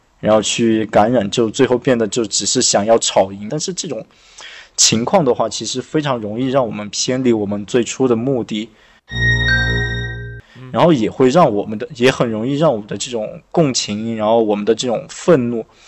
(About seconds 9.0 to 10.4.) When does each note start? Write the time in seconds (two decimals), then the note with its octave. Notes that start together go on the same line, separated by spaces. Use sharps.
9.11 A#1 A#6
9.48 G6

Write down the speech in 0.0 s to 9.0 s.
然后去感染，就最后变得就只是想要吵赢。但是这种情况的话，其实非常容易让我们偏离我们最初的目的，